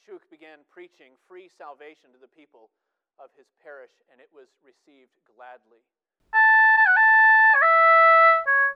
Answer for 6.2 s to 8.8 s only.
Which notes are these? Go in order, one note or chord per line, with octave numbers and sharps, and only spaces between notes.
A5
A5
F#5
A5
C#5
E5
C#5